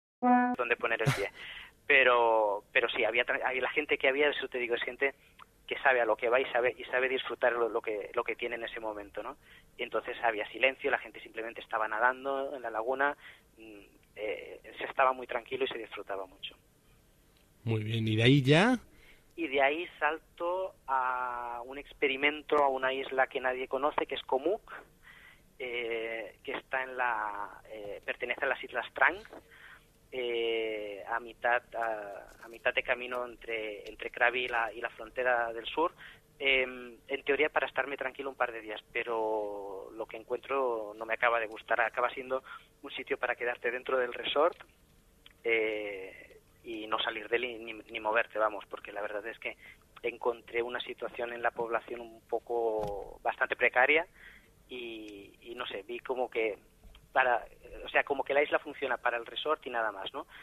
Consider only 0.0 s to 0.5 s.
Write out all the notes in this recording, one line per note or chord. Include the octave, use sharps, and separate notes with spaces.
B3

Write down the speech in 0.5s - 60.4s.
dónde poner el pie. Pero, pero sí, había la gente que había, eso te digo, es gente que sabe a lo que va y sabe y sabe disfrutar lo, que lo que tiene en ese momento, ¿no? Y entonces había silencio, la gente simplemente estaba nadando en la laguna, eh, se estaba muy tranquilo y se disfrutaba mucho. Muy bien, y de ahí ya y de ahí salto a un experimento a una isla que nadie conoce que es Komuk eh, que está en la eh, pertenece a las islas Trang eh, a mitad a, mitad de camino entre entre Krabi y la, y la frontera del sur em, en teoría para estarme tranquilo un par de días pero lo que encuentro no me acaba de gustar acaba siendo un sitio para quedarte dentro del resort y no salir de él ni, ni, moverte vamos porque la verdad es que encontré una situación en la población un poco bastante precaria y, no sé, vi como que para, o sea, como que la isla funciona para el resort y nada más, ¿no?